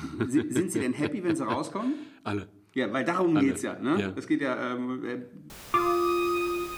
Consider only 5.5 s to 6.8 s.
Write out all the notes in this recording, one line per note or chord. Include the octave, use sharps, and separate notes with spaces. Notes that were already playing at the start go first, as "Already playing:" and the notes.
F4 D6 D#6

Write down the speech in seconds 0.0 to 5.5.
Sind Sie denn happy, wenn Sie rauskommen? Alle. Ja, weil darum Alle. geht's ja. Ne? Ja. Es geht ja, ähm, äh,